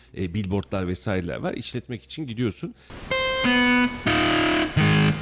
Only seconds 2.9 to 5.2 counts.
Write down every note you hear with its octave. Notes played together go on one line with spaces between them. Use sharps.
C5
B3
D#4 F4
D#3 G#3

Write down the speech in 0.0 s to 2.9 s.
E, billboardlar vesaireler var. İşletmek için gidiyorsun.